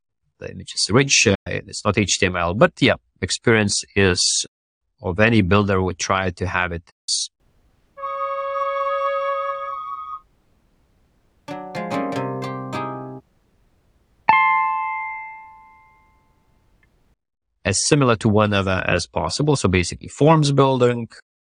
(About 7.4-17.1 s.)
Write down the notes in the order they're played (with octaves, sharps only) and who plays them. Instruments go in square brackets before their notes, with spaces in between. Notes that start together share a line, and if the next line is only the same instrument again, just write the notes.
[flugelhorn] C#5 [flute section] C#6 D#6
[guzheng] F#3 D4
F3 G#3
G3 A#3 C4 C#4 D#4
C3 G3
G4 C5
D#4 E4 G4 G#4
[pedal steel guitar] A5 C6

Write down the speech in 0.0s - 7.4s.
the image is rich. Uh, it's not HTML, but yeah, experience is of any builder would try to have it